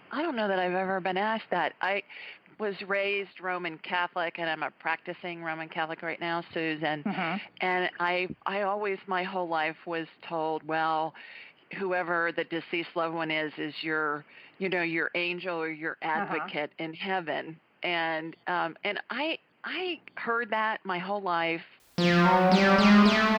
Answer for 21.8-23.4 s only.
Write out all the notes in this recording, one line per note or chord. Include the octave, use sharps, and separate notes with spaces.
F3
F#3
G3
G#3
A3